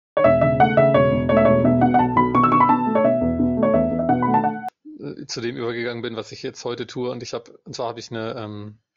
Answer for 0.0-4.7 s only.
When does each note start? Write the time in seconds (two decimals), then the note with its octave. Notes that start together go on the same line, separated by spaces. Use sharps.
0.17 C#5
0.24 E1 E5
0.41 C#3 E5
0.60 A3 F#5
0.77 C#3 E5
0.94 E1 C#5
1.12 E1
1.29 A3 C#5
1.37 E5
1.45 E1 C#5
1.64 B2 E5
1.81 B2 F#5
1.94 F#5
1.99 B1 A5
2.16 B1 B5
2.34 B2 C#6
2.43 E6
2.51 B2 C#6
2.60 B5
2.69 B2 A5
2.86 A3
2.95 C#5
3.04 B2 E5
3.21 E2
3.39 B2
3.57 A3
3.63 C#5
3.73 E2 E5
3.91 E2
3.99 E5
4.09 B2 F#5
4.22 A3 B5
4.34 A5
4.44 F#5